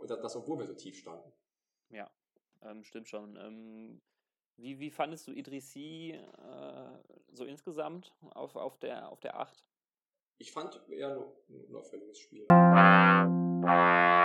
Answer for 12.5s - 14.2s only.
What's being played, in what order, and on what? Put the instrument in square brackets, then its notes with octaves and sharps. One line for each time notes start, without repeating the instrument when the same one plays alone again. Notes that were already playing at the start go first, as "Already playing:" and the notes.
Already playing: [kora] F3 C4 F4
[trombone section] G2
F2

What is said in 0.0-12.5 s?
Und das, obwohl wir so tief standen. Ja, ähm, stimmt schon. Ähm, wie, wie fandest du Idrissi äh, so insgesamt auf, auf, der, auf der 8? Ich fand eher nur ein unauffälliges Spiel.